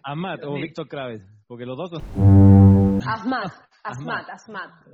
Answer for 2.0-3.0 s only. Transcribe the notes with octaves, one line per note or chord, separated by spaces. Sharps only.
G2